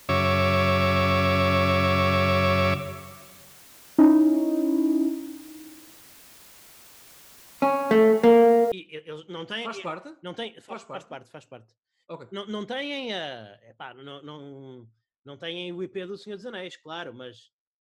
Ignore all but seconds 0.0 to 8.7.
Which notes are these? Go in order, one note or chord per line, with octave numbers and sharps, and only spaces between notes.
F#2 C#3 C#5 E5 D6
C#4 D#4 E4
C#4
A3
A#3